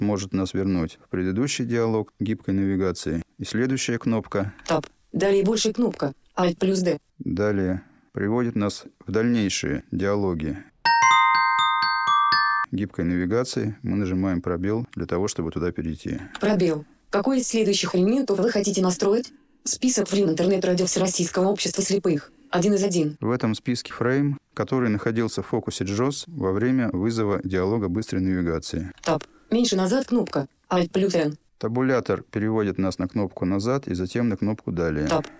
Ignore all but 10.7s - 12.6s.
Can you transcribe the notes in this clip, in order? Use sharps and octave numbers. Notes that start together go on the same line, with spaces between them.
A#5 G6 A#6
C6 C7
D#6
G6
D#6
G6
D6
G6 A6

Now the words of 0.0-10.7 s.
может нас вернуть в предыдущий диалог гибкой навигации. И следующая кнопка Таб. Далее больше кнопка. Alt плюс D. Далее приводит нас в дальнейшие диалоги